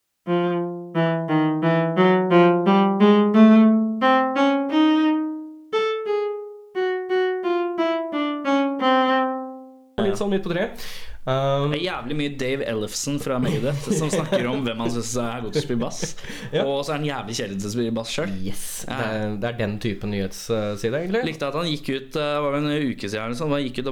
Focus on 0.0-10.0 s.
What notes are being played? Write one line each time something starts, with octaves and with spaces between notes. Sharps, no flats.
F3
E3
D#3
E3
F#3
F3
G3
G#3
A3
C4
C#4
D#4
A4
G#4
F#4
F#4
F4
E4
D4
C#4
C4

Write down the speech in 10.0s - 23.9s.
Og litt sånn midt på treet. Um, Det er jævlig mye Dave Ellefson fra Megadeth som snakker om hvem han syns er god til å spille bass. Ja. Og så er han jævlig kjedelig til å spille bass sjøl. yes, det, er- det er den type nyhetsside, egentlig. Likte at han gikk ut Det var en uke siden eller sånn, Han gikk ut